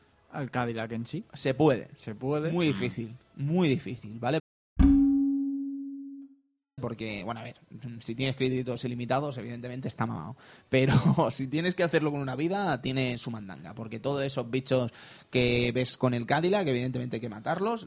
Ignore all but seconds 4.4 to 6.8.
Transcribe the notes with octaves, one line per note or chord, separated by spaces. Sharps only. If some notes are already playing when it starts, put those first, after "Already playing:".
C4 C#4